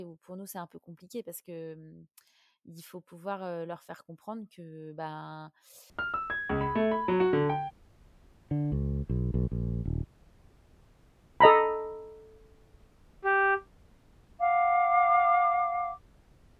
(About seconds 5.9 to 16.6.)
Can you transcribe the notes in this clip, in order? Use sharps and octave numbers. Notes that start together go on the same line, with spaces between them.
F6
E6
G#6
C#2
B5
A3
B5
F#3
F#4
D3
G5
D3
C#2
B1
B1
A#1
D#1
A4 D#5 A#5 B5
G4
F5 F#5 D6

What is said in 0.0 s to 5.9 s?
Où pour nous, c'est un peu compliqué parce que mmh, il faut pouvoir leur faire comprendre que ben